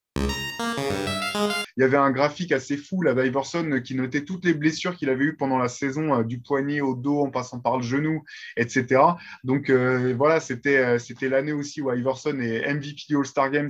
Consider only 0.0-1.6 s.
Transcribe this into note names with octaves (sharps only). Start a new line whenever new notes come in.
C#2
A#5
A#3
C#3
G2
E5
F5
G#3
F5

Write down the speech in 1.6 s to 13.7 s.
Il y avait un graphique assez fou là d'Iverson qui notait toutes les blessures qu'il avait eues pendant la saison, euh, du poignet au dos en passant par le genou, etc. Donc euh, voilà, c'était euh, c'était l'année aussi où Iverson est MVP du All-Star Game,